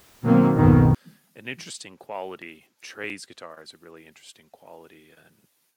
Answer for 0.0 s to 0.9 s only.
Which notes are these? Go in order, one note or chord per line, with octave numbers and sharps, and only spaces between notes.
B2 D#3 F#3 A#3 C4
B1 F2 G#2 B2 D#3